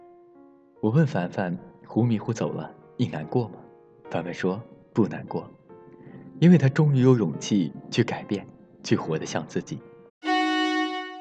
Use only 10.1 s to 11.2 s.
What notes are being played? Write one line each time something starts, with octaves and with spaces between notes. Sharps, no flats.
D#4 F#4 F#5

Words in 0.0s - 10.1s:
我问凡凡：“胡迷糊走了，你难过吗？”凡凡说：“不难过，因为他终于有勇气去改变，去活得像自己。”